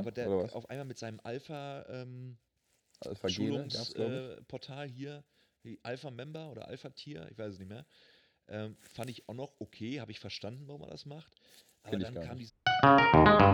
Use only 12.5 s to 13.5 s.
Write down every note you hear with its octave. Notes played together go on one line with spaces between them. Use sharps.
F#5
C#3
A#4
D#2
G#3
G2